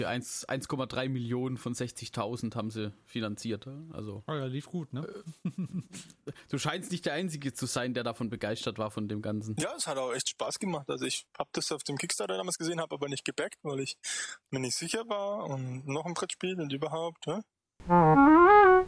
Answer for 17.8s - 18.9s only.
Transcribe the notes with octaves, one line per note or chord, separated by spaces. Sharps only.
F3
D#3
C#4
D#4
F4
G#4
F#4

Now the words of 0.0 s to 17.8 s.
hier 1,3 Millionen von 60.000 haben sie finanziert. Also, oh ja, lief gut, ne? du scheinst nicht der Einzige zu sein, der davon begeistert war, von dem Ganzen. Ja, es hat auch echt Spaß gemacht. Also, ich habe das auf dem Kickstarter damals gesehen, habe aber nicht gebackt, weil ich mir nicht sicher war und noch ein Brettspiel und überhaupt. Ja?